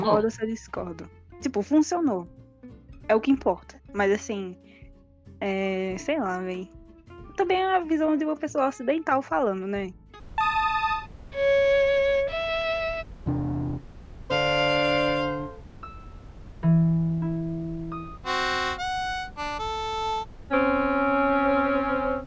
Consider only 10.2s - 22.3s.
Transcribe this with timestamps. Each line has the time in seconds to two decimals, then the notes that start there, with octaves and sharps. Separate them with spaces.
10.38 A5 D#6
11.35 C#5
12.30 E5
13.26 E2 C3 D4
14.31 D3 D4 C5 F5
15.83 E6
16.63 E3
17.22 E4
17.92 D#6
18.26 C4 F#4
18.79 F#5
19.38 D4
19.59 A4
20.52 C4 C#4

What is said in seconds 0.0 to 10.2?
eu concordo ou se eu discordo. Tipo, funcionou. É o que importa. Mas, assim, é, sei lá, velho. Também é a visão de uma pessoa ocidental falando, né?